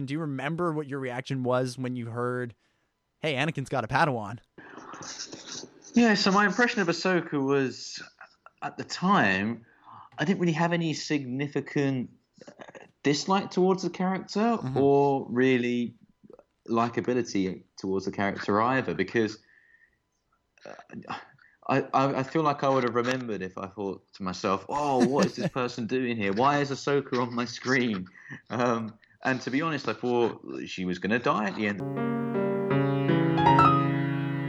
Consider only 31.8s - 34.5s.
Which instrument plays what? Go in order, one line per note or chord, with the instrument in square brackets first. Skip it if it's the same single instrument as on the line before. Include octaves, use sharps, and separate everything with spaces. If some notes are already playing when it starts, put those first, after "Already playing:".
Already playing: [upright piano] C#3 G3
A#3
G3
C#3
E3
[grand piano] G#5
[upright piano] C#3 [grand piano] A#5
[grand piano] E6
D#6